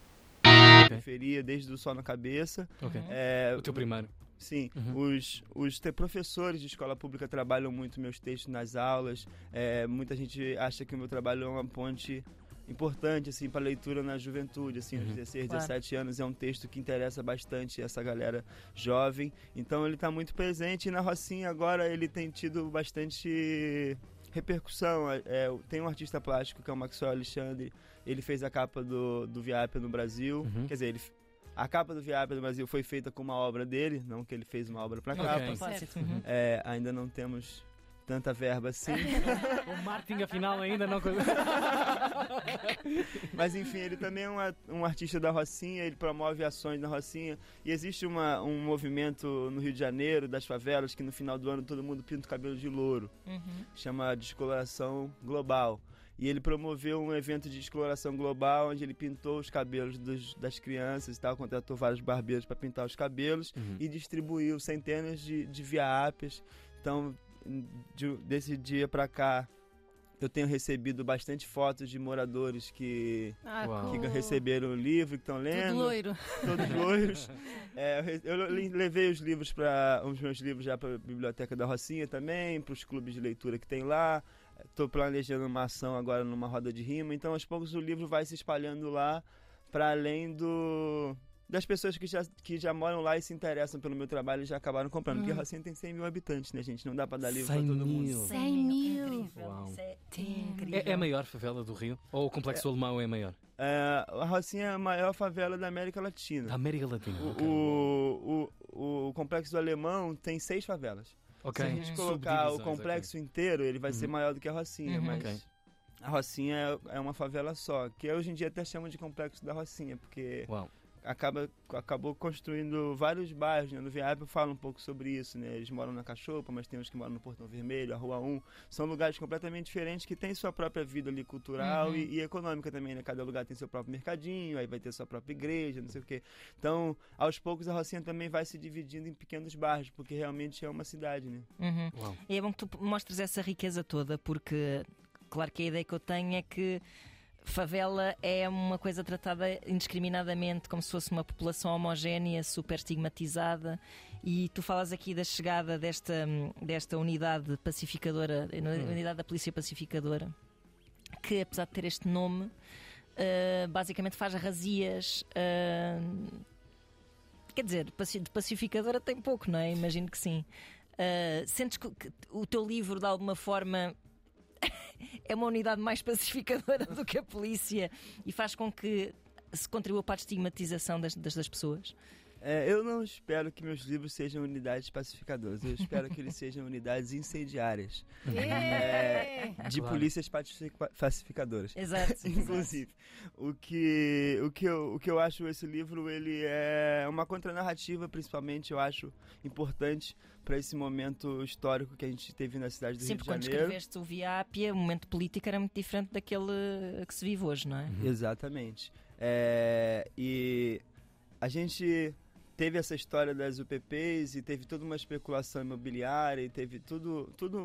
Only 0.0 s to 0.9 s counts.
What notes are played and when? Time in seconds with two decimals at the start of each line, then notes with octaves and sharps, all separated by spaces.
0.45 A#2 E4 F#4 A#4 D#5 A#5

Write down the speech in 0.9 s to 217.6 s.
periferia, desde o Sol na Cabeça. Ok. É, O teu primeiro. Sim, Uhum. os, os te- professores de escola pública trabalham muito meus textos nas aulas. É, muita gente acha que o meu trabalho é uma ponte importante assim para leitura na juventude, assim, aos Uhum. 16, Claro. 17 anos é um texto que interessa bastante essa galera jovem. Então ele está muito presente e na Rocinha agora ele tem tido bastante repercussão. É, é, tem um artista plástico que é o Maxwell Alexandre, ele fez a capa do, do Viap no Brasil. Uhum. Quer dizer, ele, a capa do Viap no Brasil foi feita com uma obra dele, não que ele fez uma obra para capa. Propósito. Uhum. É, ainda não temos tanta verba assim. O marketing, afinal, ainda não. Mas enfim, ele também é um, um artista da Rocinha, ele promove ações na Rocinha. E existe uma, um movimento no Rio de Janeiro, das favelas, que no final do ano todo mundo pinta o cabelo de louro. Uhum. Chama Descoloração Global. E ele promoveu um evento de descoloração global, onde ele pintou os cabelos dos- das crianças e tal, contratou vários barbeiros para pintar os cabelos Uhum. e distribuiu centenas de, de viápias. Então, de- desse dia para cá, eu tenho recebido bastante fotos de moradores que, Ah, que receberam o livro, que estão Tudo lendo, loiro. todos loiros. É, eu levei os livros para os meus livros já para a biblioteca da Rocinha também, para os clubes de leitura que tem lá. Estou planejando uma ação agora numa roda de rima, então aos poucos o livro vai se espalhando lá para além do das pessoas que já, que já moram lá e se interessam pelo meu trabalho e já acabaram comprando. Porque a Rocinha tem 100 mil habitantes, né, gente? Não dá para dar livro para 100 todo mundo. mil. 100 mil. Incrível. Uau. Isso é incrível. É, é a maior favela do Rio? Ou o complexo alemão é maior? É, a Rocinha é a maior favela da América Latina. Da América Latina. O, ok. o, o, o complexo do Alemão tem seis favelas. Ok. Se a gente colocar o complexo inteiro, ele vai ser Uhum. maior do que a Rocinha, Uhum. mas a Rocinha é, é uma favela só, que hoje em dia até chamam de complexo da Rocinha, porque. Uau. Acaba, acabou construindo vários bairros, né? No Viário fala um pouco sobre isso, né? Eles moram na Cachopa, mas tem uns que moram no Portão Vermelho, a Rua 1. São lugares completamente diferentes que têm sua própria vida ali cultural Uhum. e, e econômica também, né? Cada lugar tem seu próprio mercadinho, aí vai ter sua própria igreja, não sei o quê. Então, aos poucos a Rocinha também vai se dividindo em pequenos bairros, porque realmente é uma cidade, né? Uhum. E é bom que tu mostres essa riqueza toda, porque, claro que a ideia que eu tenho é que favela é uma coisa tratada indiscriminadamente, como se fosse uma população homogénea, super estigmatizada. E tu falas aqui da chegada desta, desta unidade pacificadora, unidade da Polícia Pacificadora, que apesar de ter este nome, eh, basicamente faz razias. eh, quer dizer, de pacificadora tem pouco, não é? Imagino que sim. Uh, sentes que o teu livro, de alguma forma, é uma unidade mais pacificadora do que a polícia e faz com que se contribua para a estigmatização das, das, das pessoas? É, eu não espero que meus livros sejam unidades pacificadoras. Eu espero que eles sejam unidades incendiárias. É, de Claro. polícias pacificadoras. Exato. Inclusive, o que, o, que eu, o que eu acho esse livro, ele é uma contranarrativa, principalmente, eu acho importante para esse momento histórico que a gente teve na cidade do Sim, Rio de porque quando Janeiro. escreveste o Via Ápia, o momento político era muito diferente daquele que se vive hoje, não é? Exatamente. É, e a gente teve essa história das UPPs e teve toda uma especulação imobiliária e teve tudo, tudo